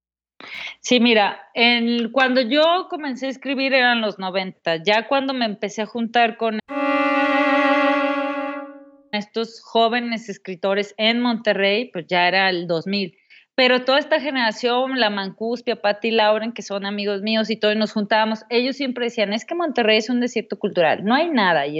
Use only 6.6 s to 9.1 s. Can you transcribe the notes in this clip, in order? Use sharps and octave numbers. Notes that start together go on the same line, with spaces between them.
C#4 D4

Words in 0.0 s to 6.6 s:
Sí, mira, cuando yo comencé a escribir eran los 90, ya cuando me empecé a juntar con